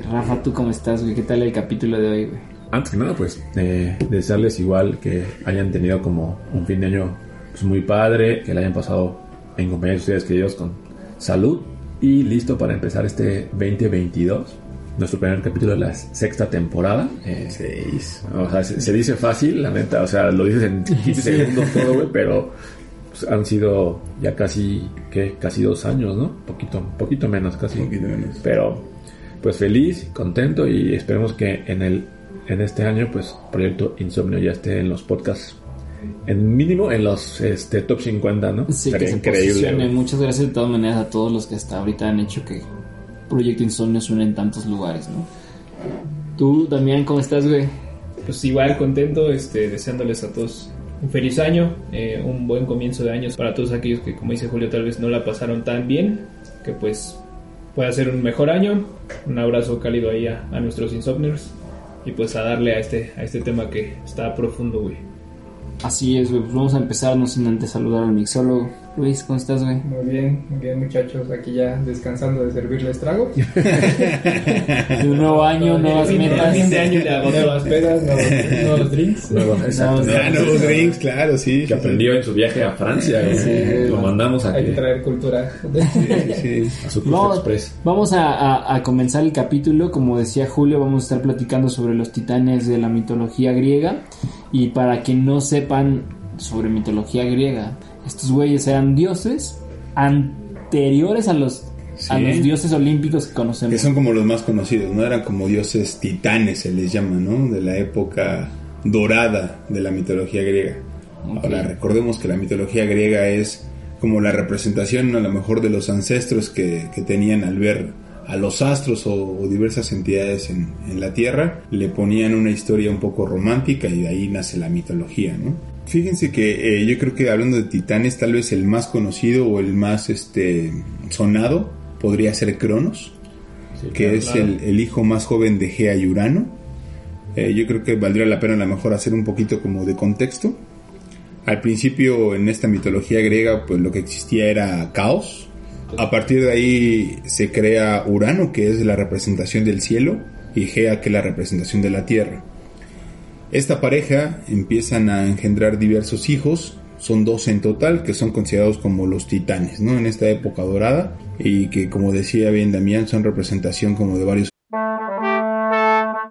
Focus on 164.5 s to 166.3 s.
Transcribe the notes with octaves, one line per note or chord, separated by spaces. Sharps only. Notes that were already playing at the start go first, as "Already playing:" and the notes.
A3
A3
G3
A3 G4
A4
A3